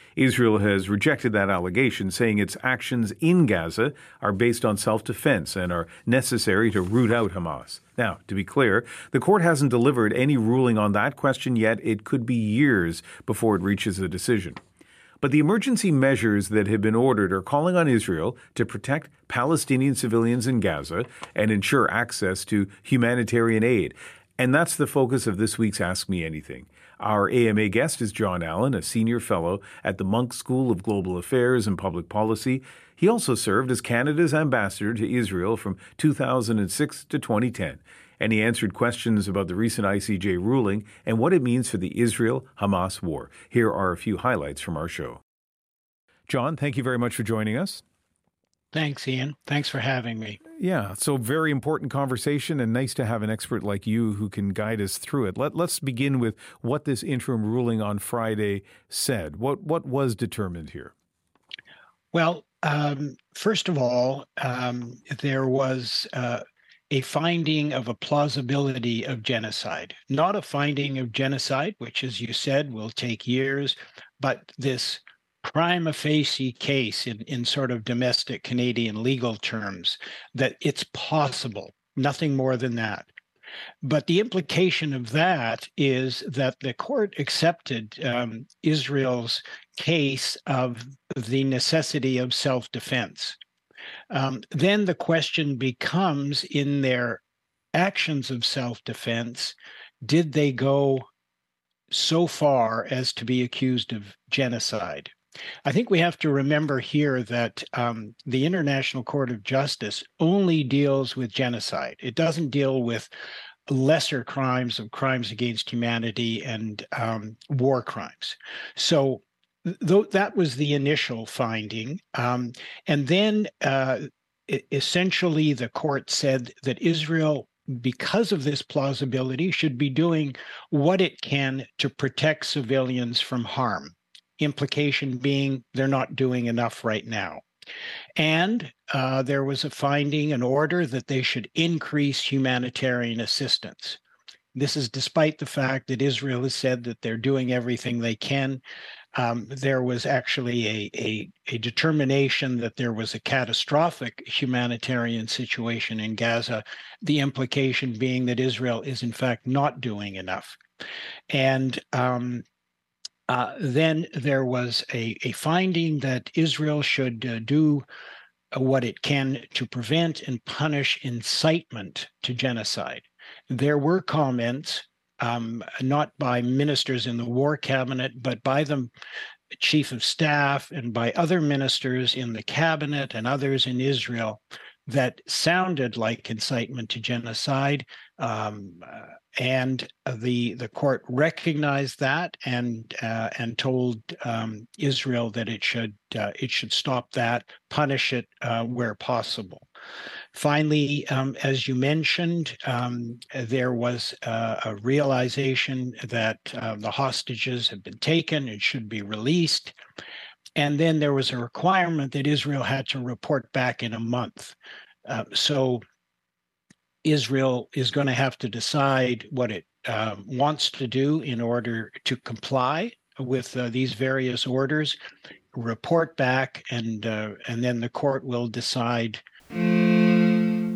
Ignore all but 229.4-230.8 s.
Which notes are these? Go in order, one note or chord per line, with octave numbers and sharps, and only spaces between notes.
F3 A3